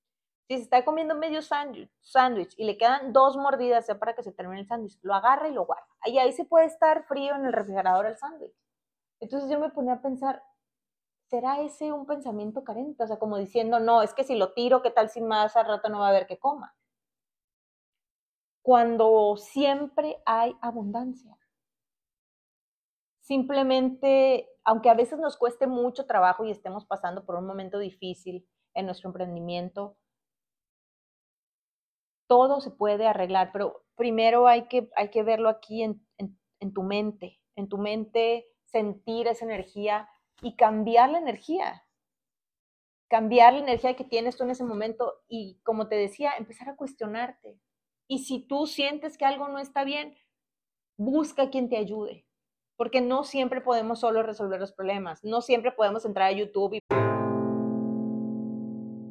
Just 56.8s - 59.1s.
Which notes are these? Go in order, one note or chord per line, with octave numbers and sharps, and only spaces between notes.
A2 C3 G#3